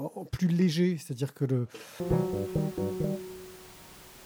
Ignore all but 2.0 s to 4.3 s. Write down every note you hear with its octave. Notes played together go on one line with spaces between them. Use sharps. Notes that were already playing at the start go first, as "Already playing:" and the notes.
Already playing: F3 F#3
C3 E3 F#3 G3
G2
D#3 G3
G2 F#3
D#3 G3